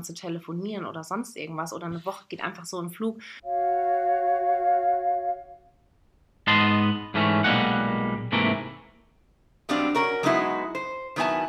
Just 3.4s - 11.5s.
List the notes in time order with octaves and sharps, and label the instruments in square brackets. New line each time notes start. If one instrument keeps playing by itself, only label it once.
[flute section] F#4 C#5 F5
[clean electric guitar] G#2 B3 D#5 A5 C6
G#2 E3 A3 C#4
B1 A#2 G3 G#3 A#3 F#5
G#2 C3 E3 A3 A#3
[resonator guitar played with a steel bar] B2 F#3 G3 C4 D4 F5
C#4 F#4 A#4 C#5
F#3 G#3 B3 D#4 E4 F#4
C5
D#3 F#3 B3 E4 G#5 A5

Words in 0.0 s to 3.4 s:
zu telefonieren oder sonst irgendwas. Oder eine Woche geht einfach so im Flug